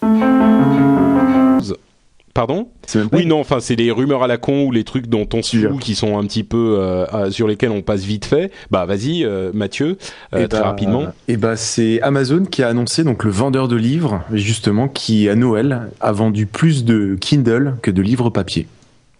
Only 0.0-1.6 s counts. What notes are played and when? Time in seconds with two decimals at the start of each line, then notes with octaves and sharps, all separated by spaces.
0.02 A3
0.21 C4
0.40 A3
0.59 C#3
0.77 C#3
0.97 F#2
1.16 C4
1.34 C4